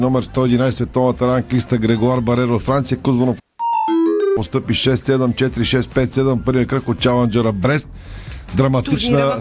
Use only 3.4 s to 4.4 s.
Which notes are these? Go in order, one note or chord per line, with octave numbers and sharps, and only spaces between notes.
A#5
A5
E4
G#4
G4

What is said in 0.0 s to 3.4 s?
номер 111 световната ранглиста Грегуар Бареро от Франция. Кузманов